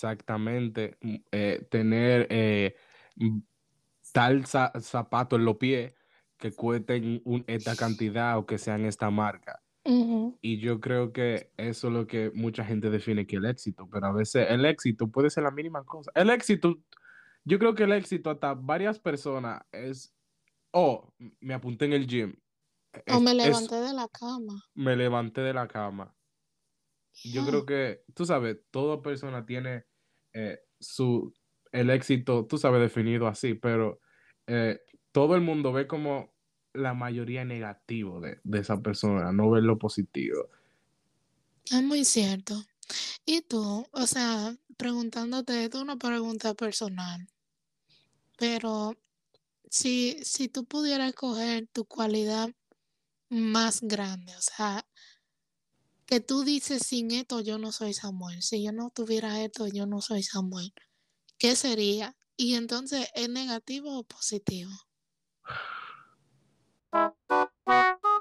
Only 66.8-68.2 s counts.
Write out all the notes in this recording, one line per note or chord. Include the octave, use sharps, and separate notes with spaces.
G#3 E4
D4 F#4 B4
B3 F#4
G#4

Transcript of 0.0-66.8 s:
exactamente, mm, tener tal za- zapato en los pies que cuesten un- esta cantidad o que sean esta marca. Y yo creo que eso es lo que mucha gente define que el éxito, pero a veces el éxito puede ser la mínima cosa. El éxito, yo creo que el éxito hasta varias personas es, oh, me apunté en el gym. O me es- levanté de la cama. me levanté de la cama. Yo creo que, tú sabes, toda persona tiene eh, su el éxito, tú sabes, definido así, pero eh, todo el mundo ve como la mayoría negativo de, de esa persona, no ve lo positivo. Es muy cierto. Y tú, o sea, preguntándote, es una pregunta personal, pero si, si tú pudieras escoger tu cualidad más grande, o sea, que tú dices, sin esto yo no soy Samuel, si yo no tuviera esto yo no soy Samuel, ¿qué sería? Y entonces, ¿es negativo o positivo?